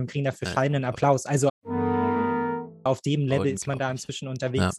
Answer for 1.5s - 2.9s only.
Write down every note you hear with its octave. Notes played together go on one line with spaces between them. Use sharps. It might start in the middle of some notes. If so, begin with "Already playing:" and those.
G2 E3 A3 B3 A#4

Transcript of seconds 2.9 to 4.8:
auf dem Level ist man da inzwischen unterwegs. Ja.